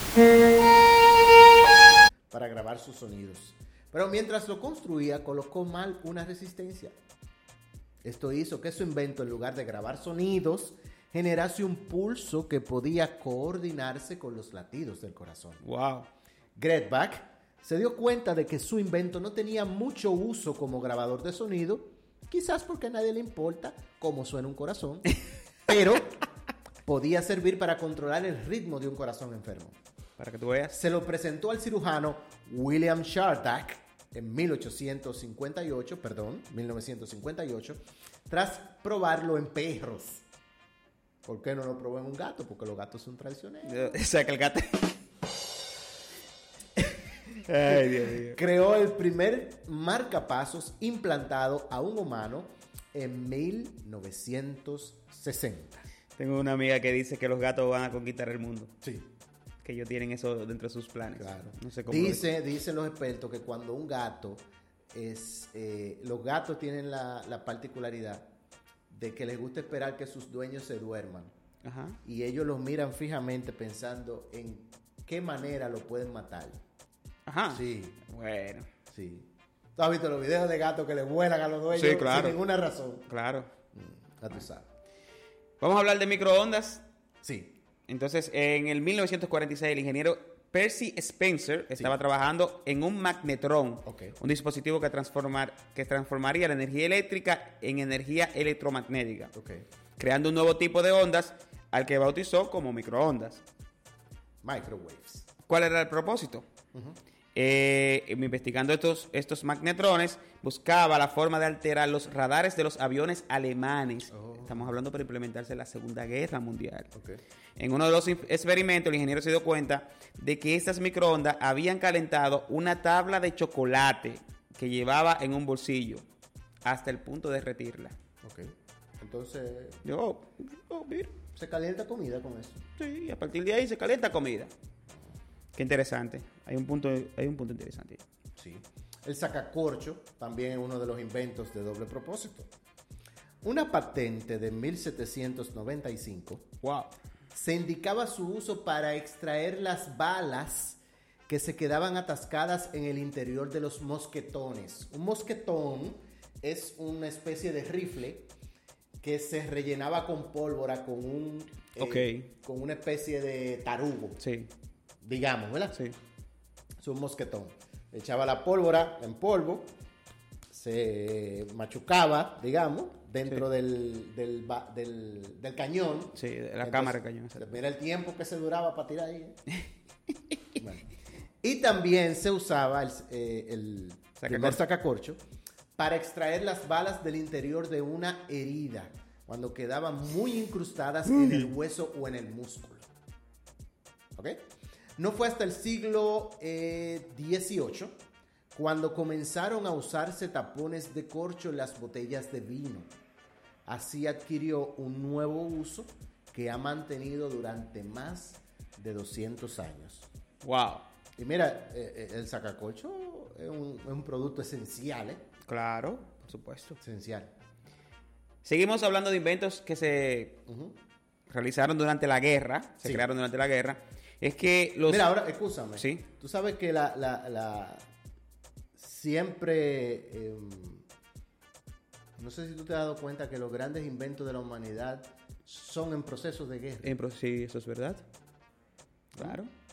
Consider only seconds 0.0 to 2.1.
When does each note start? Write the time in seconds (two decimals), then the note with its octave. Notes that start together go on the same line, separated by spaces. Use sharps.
0.15 A#3
0.59 A#4
1.27 A#4
1.66 G#5